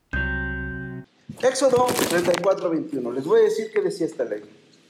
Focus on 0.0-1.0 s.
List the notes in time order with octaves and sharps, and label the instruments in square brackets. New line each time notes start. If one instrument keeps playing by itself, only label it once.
[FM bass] C2 [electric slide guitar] C3 F#3 [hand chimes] G6